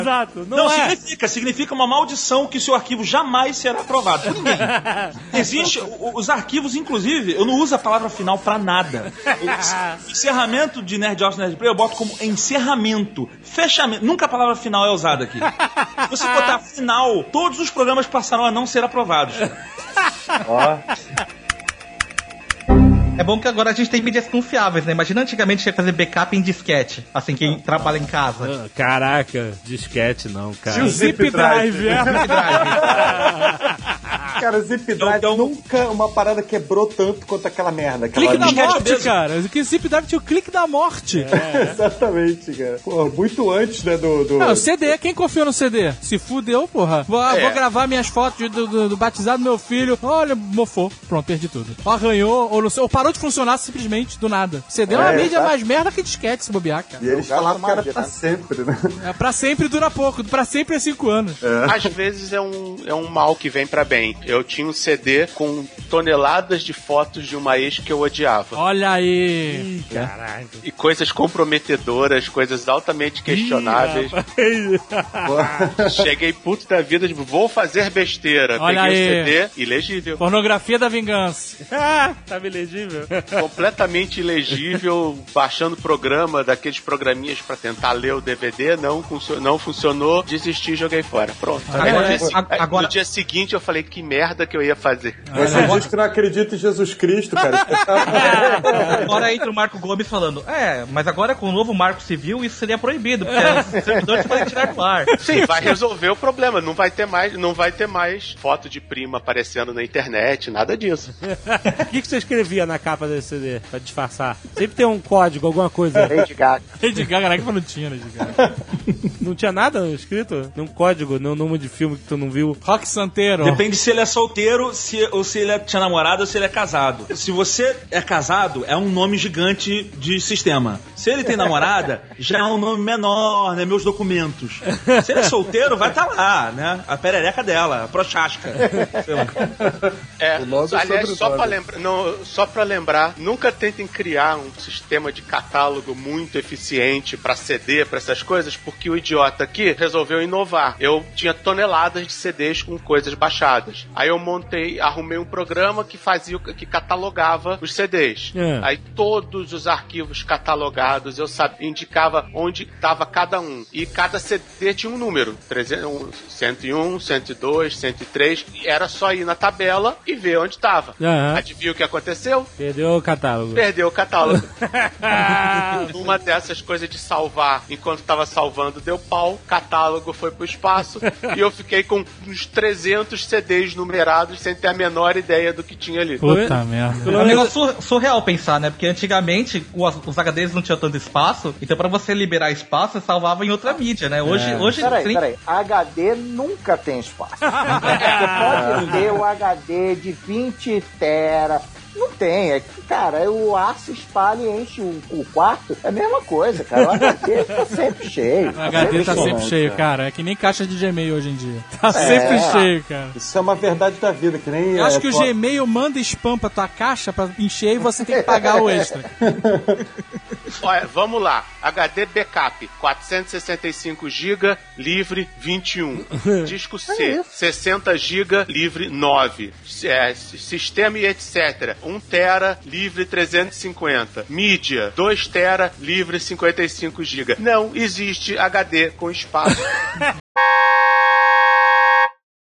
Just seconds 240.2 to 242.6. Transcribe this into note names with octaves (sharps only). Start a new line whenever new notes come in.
C5 G#5 A#5 C#6